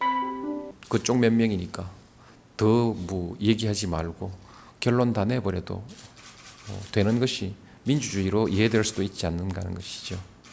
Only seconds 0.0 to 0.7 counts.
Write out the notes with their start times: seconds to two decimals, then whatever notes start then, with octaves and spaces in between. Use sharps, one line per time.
0.01 C4 B5
0.22 G4
0.43 D4